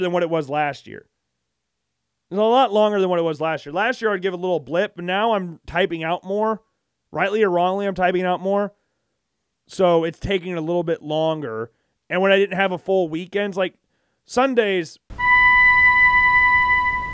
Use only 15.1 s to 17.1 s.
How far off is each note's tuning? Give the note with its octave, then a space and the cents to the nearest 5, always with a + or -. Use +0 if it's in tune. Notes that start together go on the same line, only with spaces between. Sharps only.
B5 +10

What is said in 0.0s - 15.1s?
than what it was last year. It's a lot longer than what it was last year. Last year I'd give a little blip, but now I'm typing out more. Rightly or wrongly, I'm typing out more. So it's taking a little bit longer. And when I didn't have a full weekends, like Sundays,